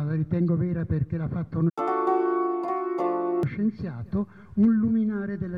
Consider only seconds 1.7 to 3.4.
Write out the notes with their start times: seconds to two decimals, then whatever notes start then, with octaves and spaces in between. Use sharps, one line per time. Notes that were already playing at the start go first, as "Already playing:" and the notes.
1.77 A3 D4 F4 A4
1.87 F#4
2.07 F#4
2.63 F4 F#4
2.98 F3 A3 D4 F4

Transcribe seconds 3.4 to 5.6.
scienziato, un luminare della